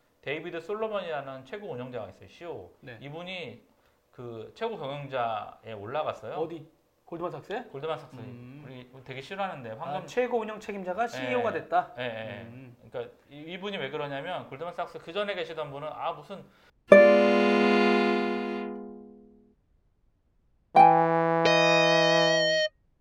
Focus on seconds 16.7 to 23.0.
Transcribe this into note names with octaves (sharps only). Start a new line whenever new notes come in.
G#3 B3 F4 D5
E3 G5 G#5
D#5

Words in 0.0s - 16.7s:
데이비드 솔로몬이라는 최고 운영자가 있어요. CEO. 네. 이분이 그 최고 경영자에 올라갔어요. 어디? 골드만삭스에? 골드만삭스 음. 우리 되게 싫어하는데 아, 황금 최고 운영 책임자가 CEO가 예. 됐다. 예, 예. 음. 그러니까 이- 이분이 왜 그러냐면 골드만삭스 그 전에 계시던 분은 아 무슨